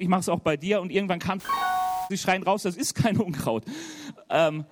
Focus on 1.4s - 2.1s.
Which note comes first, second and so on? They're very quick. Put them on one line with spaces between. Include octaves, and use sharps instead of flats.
G6 C#6 A#5 G5 F#5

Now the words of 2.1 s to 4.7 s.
sie schreien raus, das ist kein Unkraut. Ähm,